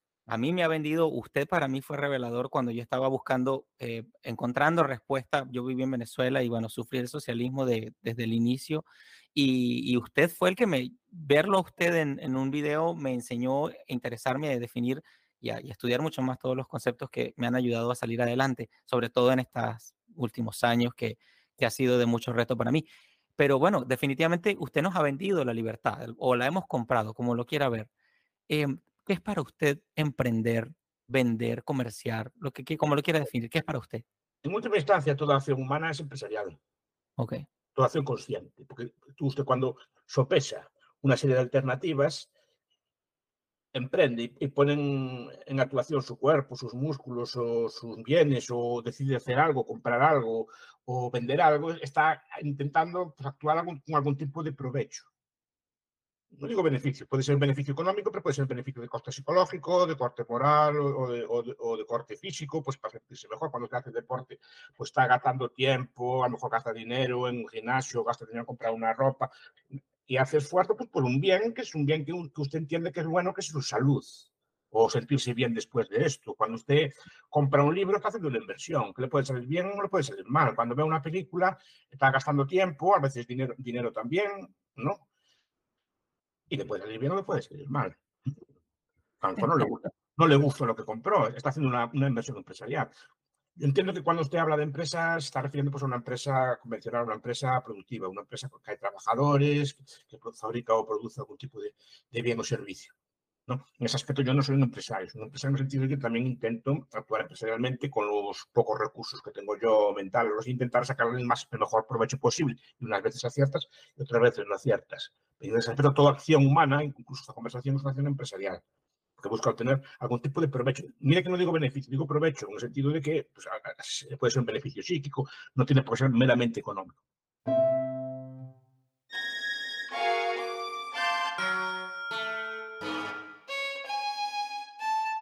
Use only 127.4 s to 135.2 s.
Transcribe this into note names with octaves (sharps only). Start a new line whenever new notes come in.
C3 C4 E5
G#6 A#6
F#4 G#4 A#4 F5 G#5 C#6
D6
F5 A5 C6 D6 G6
F#3 F6 D7
A3
G2 B3
C#5
G#5
A5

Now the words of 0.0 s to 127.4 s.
a mí me ha vendido, usted para mí fue revelador cuando yo estaba buscando, eh, encontrando respuesta, yo viví en Venezuela y bueno, sufrí el socialismo de, desde el inicio y, usted fue el que me, verlo a usted en, un video me enseñó a interesarme a definir y, a, estudiar mucho más todos los conceptos que me han ayudado a salir adelante, sobre todo en estos últimos años que, que ha sido de mucho reto para mí. Pero bueno, definitivamente usted nos ha vendido la libertad o la hemos comprado, como lo quiera ver. Eh, ¿Qué es para usted emprender, vender, comerciar, lo que, como lo quiera definir? ¿Qué es para usted? En última instancia, toda acción humana es empresarial. Ok. Toda acción consciente. Porque usted cuando sopesa una serie de alternativas, emprende y pone en actuación su cuerpo, sus músculos o sus bienes o decide hacer algo, comprar algo o vender algo, está intentando pues, actuar con, con algún tipo de provecho. No digo beneficio, puede ser un beneficio económico, pero puede ser un beneficio de corte psicológico, de corte moral o de, o de, o de corte físico, pues para sentirse mejor. Cuando se hace deporte, pues está gastando tiempo, a lo mejor gasta dinero en un gimnasio, gasta dinero en comprar una ropa y hace esfuerzo pues, por un bien que es un bien que, que, usted entiende que es bueno, que es su salud, o sentirse bien después de esto. Cuando usted compra un libro, está haciendo una inversión, que le puede salir bien o le puede salir mal. Cuando ve una película, está gastando tiempo, a veces dinero, dinero también, ¿no? Y le puede salir bien o le puede salir mal. A lo mejor no le gusta, no le gusta lo que compró, está haciendo una, una inversión empresarial. Yo entiendo que cuando usted habla de empresas, está refiriendo pues, a una empresa convencional, una empresa productiva, una empresa que hay trabajadores, que fabrica o produce algún tipo de, de bien o servicio. ¿No? En ese aspecto yo no soy un empresario, soy un empresario en el sentido de que también intento actuar empresarialmente con los pocos recursos que tengo yo mentales, intentar sacarle el, más, mejor provecho posible, y unas veces aciertas y otras veces no aciertas. En ese aspecto toda acción humana, incluso esta conversación, es una acción empresarial que busca obtener algún tipo de provecho. Mire que no digo beneficio, digo provecho, en el sentido de que pues, puede ser un beneficio psíquico, no tiene por qué ser meramente económico.